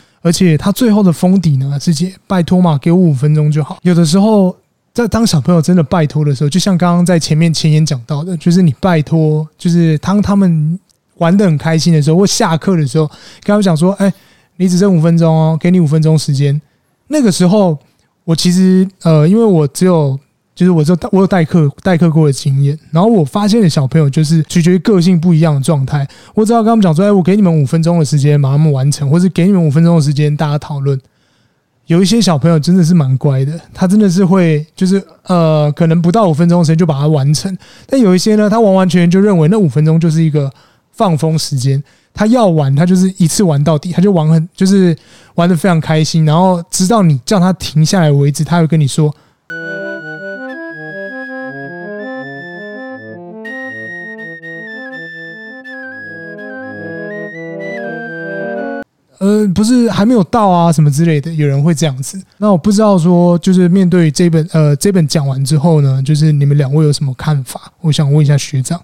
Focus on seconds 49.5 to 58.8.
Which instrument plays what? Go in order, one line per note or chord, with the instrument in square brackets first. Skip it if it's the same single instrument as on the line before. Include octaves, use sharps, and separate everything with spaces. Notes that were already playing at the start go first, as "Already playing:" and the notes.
Already playing: [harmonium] E3 [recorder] F#6
[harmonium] G3
E4
D#3
G3
C4
[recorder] A6
[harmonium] E4 [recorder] G#6
[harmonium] D#3
G3
C4
C4
C#3
F3
G#3
[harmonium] C4 [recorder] A6
[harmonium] C#3
F3
G#3
C4
A2
F3
A3
[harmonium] C4 [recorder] A#6
[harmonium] A2
F3
A3
[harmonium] E3 [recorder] A#6
[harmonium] E3
[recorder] A#6
[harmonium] A3
[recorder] A6
[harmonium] C4
[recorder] G#6
[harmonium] E3 [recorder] A6
[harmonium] E3
A3
C4
[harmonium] C4 [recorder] A6
[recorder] G#6
[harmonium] G#2 [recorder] G6
[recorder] G#6
[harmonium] E3
G#3
[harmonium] C4 [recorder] G#6
[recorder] G6
[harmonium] G#2
[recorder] G#6
[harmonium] E3
G#3
[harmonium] E3 [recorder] A#6
[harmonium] E3
[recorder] B6
[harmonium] G3
[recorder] B6
[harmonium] A#3
[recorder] G#6
[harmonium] E3 [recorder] G6
[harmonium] E3
G3
A#3
[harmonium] C#4 [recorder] F#6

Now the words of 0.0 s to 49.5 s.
而且他最后的封底呢，师姐，拜托嘛，给我五分钟就好。有的时候，在当小朋友真的拜托的时候，就像刚刚在前面前言讲到的，就是你拜托，就是当他们玩得很开心的时候，或下课的时候，跟他们讲说：“哎，你只剩五分钟哦，给你五分钟时间。”那个时候，我其实呃，因为我只有。就是我这我有代课代课过的经验，然后我发现的小朋友就是取决于个性不一样的状态。我只要跟他们讲说，哎，我给你们五分钟的时间把他们完成，或是给你们五分钟的时间大家讨论。有一些小朋友真的是蛮乖的，他真的是会就是呃，可能不到五分钟时间就把它完成。但有一些呢，他完完全全就认为那五分钟就是一个放风时间，他要玩他就是一次玩到底，他就玩很就是玩的非常开心，然后直到你叫他停下来为止，他会跟你说。